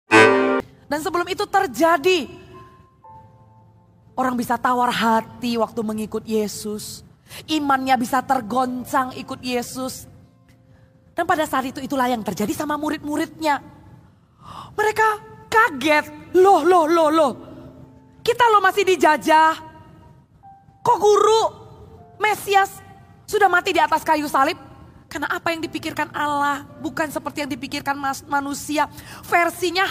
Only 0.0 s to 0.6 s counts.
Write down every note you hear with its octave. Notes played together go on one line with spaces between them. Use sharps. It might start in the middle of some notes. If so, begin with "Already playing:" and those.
A2 C4 G4 A#4 D5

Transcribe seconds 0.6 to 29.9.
Dan sebelum itu terjadi, orang bisa tawar hati waktu mengikut Yesus. Imannya bisa tergoncang ikut Yesus. Dan pada saat itu itulah yang terjadi sama murid-muridnya. Mereka kaget. Loh, loh, loh, loh. Kita loh masih dijajah. Kok guru Mesias sudah mati di atas kayu salib? Karena apa yang dipikirkan Allah bukan seperti yang dipikirkan manusia. Versinya